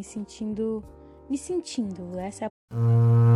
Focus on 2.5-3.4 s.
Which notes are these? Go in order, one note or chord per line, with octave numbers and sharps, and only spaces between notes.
A#2